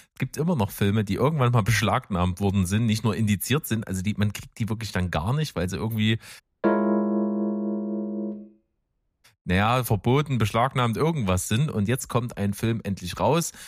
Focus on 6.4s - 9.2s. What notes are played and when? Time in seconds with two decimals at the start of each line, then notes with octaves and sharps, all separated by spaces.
6.64 G#3 E4 F4 A#4 C#5